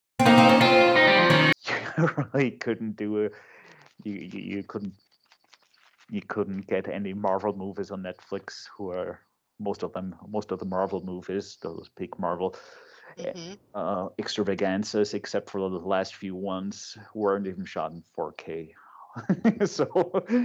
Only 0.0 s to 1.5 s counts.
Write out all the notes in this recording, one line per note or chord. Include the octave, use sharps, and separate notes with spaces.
C4
A#3 D#4
C4
C#4
C4 F4
D#4
G3
F3
D#3 C#4